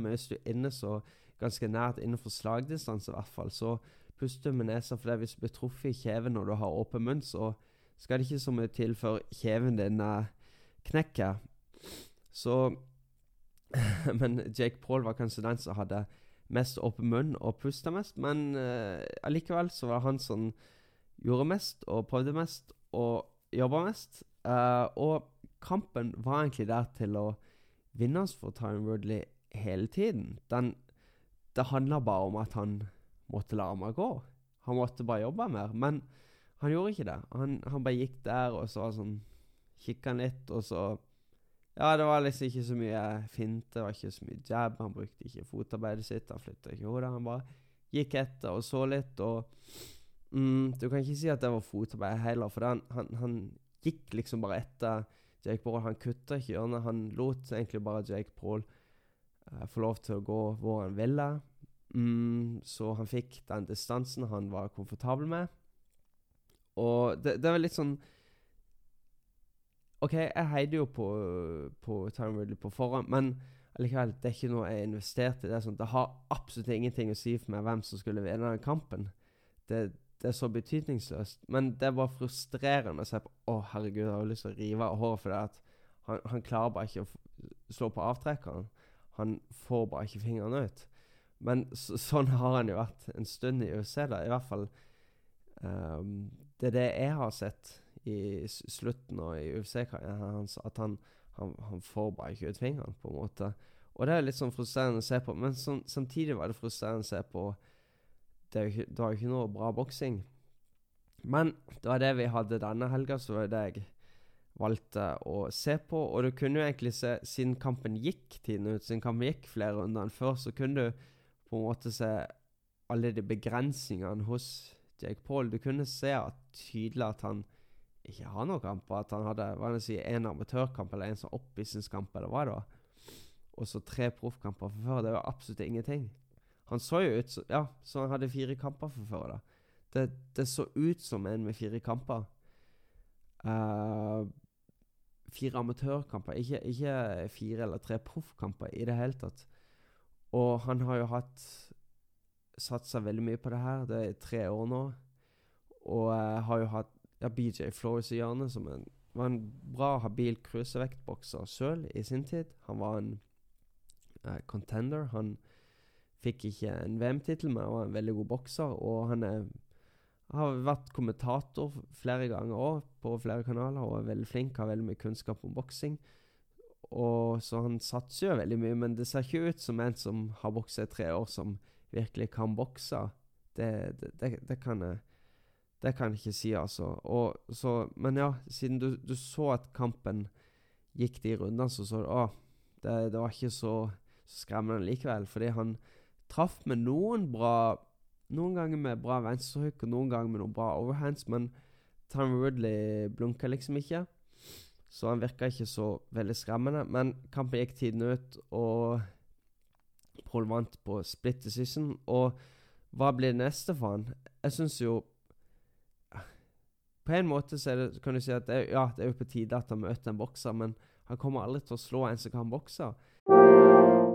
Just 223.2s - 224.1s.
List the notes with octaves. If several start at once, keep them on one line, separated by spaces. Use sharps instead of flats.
A2 F3 A#3 G4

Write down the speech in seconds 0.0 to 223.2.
Men hvis du er inne så ganske nært innenfor slagdistanse, i hvert fall, så puster du med nesa. For hvis du blir truffet i kjeven når du har åpen munn, så skal det ikke så mye til før kjeven din uh, knekker. Så Men Jake Paul var kanskje den som hadde mest åpen munn og pusta mest, men uh, allikevel så var det han som gjorde mest og prøvde mest og jobba mest. Uh, og kampen var egentlig der til å vinnes for Tyron Woodley hele tiden. Den, det handla bare om at han måtte la meg gå. Han måtte bare jobbe mer. Men han gjorde ikke det. Han, han bare gikk der, og så sånn Kikka litt, og så ja, det var liksom ikke så mye finte, det var ikke så mye jab. Han brukte ikke fotarbeidet sitt, han flytta ikke hodet. Han bare gikk etter og så litt, og mm, Du kan ikke si at det var fotarbeid heller, for han, han, han, gikk liksom bare etter Jake Paul. Han kutta ikke hjørnet, han lot egentlig bare Jake Paul uh, få lov til å gå hvor han ville. Mm, så han fikk den distansen han var komfortabel med. Og det, det var litt sånn OK, jeg heide jo på, på Time Ridley på forhånd, men allikevel, det er ikke noe jeg investerte i. Det, sånn, det har absolutt ingenting å si for meg hvem som skulle vinne den kampen. Det, det, er så betydningsløst. Men det bare frustrerende å se på Å, herregud, jeg har lyst til å rive av håret for det at han, han, klarer bare ikke å slå på avtrekkeren. Han får bare ikke fingrene ut. Men så, sånn har han jo vært en stund i USA, da. I hvert fall Det er det jeg har sett i slutten og i UFC-karrieren hans, at han, han, han, får bare ikke ut fingeren, på en måte. Og det er litt sånn frustrerende å se på, men sånn, samtidig var det frustrerende å se på Det, ikke, det var jo ikke noe bra boksing. Men det var det vi hadde denne helga, så var det jeg valgte å se på. Og du kunne jo egentlig se, siden kampen gikk tiden ut, siden kampen gikk flere runder enn før, så kunne du på en måte se alle de begrensningene hos Jake Paul. Du kunne se at, tydelig at han ikke har noen kamper. At han hadde hva si, en amatørkamp eller en sånn oppvisningskamp, eller hva det var. Og så tre proffkamper for før. Det var absolutt ingenting. Han så jo ut Ja, så han hadde fire kamper for før. da Det, det så ut som en med fire kamper. Uh, fire amatørkamper, ikke, ikke fire eller tre proffkamper i det hele tatt. Og han har jo hatt satsa veldig mye på det her. Det er tre år nå. Og uh, har jo hatt ja, BJ Flores i hjørnet, som en, var en bra, habil cruisevektbokser sjøl i sin tid. Han var en uh, contender. Han fikk ikke en VM-tittel, men var en veldig god bokser. Og han er, har vært kommentator flere ganger òg, på flere kanaler, og er veldig flink, har veldig mye kunnskap om boksing. Og Så han satser jo veldig mye, men det ser ikke ut som en som har boksa i tre år, som virkelig kan bokse. Det, det, det, det kan jeg det kan jeg ikke si, altså. Og, så, men ja, siden du, du, så at kampen gikk de rundene, så så du Å, det, var ikke så, så skremmende likevel. Fordi han traff med noen bra Noen ganger med bra venstrehook og noen ganger med noen bra overhands, men Tom Woodley blunka liksom ikke. Så han virka ikke så veldig skremmende. Men kampen gikk tiden ut, og Paul vant på split decision. Og hva blir det neste for han? Jeg syns jo på en måte så det, kan du si at det, ja, det er jo på tide at han møter en bokser, men han kommer aldri til å slå en som kan bokse.